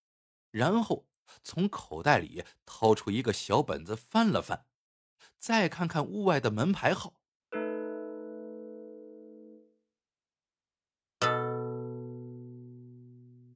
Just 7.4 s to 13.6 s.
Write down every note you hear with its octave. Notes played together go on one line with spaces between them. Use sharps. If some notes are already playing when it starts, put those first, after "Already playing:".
A3 D#4 A4 B4
B2 A4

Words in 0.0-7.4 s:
然后。从口袋里掏出一个小本子，翻了翻，再看看屋外的门牌号，